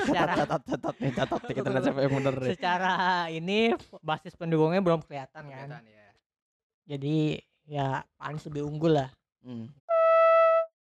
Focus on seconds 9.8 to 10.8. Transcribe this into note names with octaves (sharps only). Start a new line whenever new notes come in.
E5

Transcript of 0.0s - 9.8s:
secara- catat catat nih catat nih kita lihat siapa yang bener nih. Secara ini basis pendukungnya belum kelihatan kan. Kelihatan ya. Jadi ya Pak Anies lebih unggul lah. Hmm.